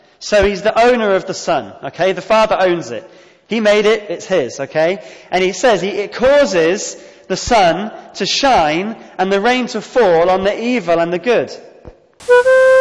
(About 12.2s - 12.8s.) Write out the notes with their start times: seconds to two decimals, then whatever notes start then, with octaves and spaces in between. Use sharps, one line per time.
12.29 B4
12.45 C5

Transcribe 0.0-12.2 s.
So he's the owner of the sun. Okay? The Father owns it. He made it, it's his. Okay? And he says he, it causes the sun to shine and the rain to fall on the evil and the good.